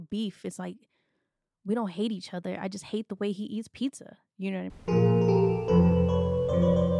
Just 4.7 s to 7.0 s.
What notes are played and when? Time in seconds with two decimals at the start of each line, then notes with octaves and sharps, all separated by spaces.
4.88 A#2 F3 G#4 A#4
5.21 A#4
5.28 G4 A4
5.68 F2 C3 F3 A4 B4
6.09 B4 C#5
6.49 F2 C3 F3 C5 D5
6.62 B4 C#5
6.76 C5 D5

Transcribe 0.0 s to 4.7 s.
beef. It's like we don't hate each other. I just hate the way he eats pizza. You know what I